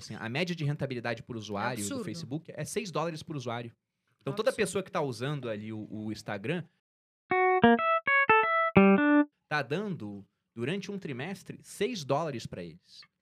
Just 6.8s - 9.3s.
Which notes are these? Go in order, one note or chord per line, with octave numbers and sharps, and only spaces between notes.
F#4
A#3
E5
C#5
A4
E5
G3
D4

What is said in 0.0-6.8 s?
Assim, a média de rentabilidade por usuário do absurdo. Facebook é 6 dólares por usuário. Então, toda pessoa que está usando ali o, o Instagram